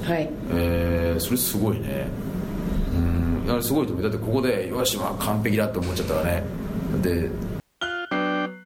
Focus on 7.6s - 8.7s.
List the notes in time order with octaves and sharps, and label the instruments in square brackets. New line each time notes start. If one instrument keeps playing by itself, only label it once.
[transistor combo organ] F4 [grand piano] F6 F#6 G7
[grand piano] F#3 B3 C7 [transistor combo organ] D4 G5